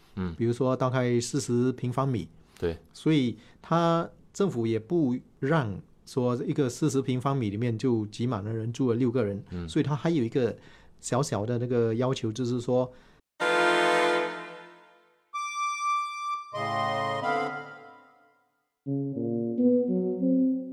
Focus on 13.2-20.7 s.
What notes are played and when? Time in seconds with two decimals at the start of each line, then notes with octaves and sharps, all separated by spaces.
13.40 E3 F3 A3 D#4 F4 B4
15.34 D6
16.54 A2 C#3 D#5 C6
17.22 D3 B3 C4 F5 B5
18.87 C#3
19.16 A#2
19.58 B3
19.89 F#3
20.21 C4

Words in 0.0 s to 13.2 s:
嗯，比如说大概四十平方米，对，所以它政府也不让说一个四十平方米里面就挤满了人住了六个人，嗯。所以它还有一个小小的那个要求，就是说，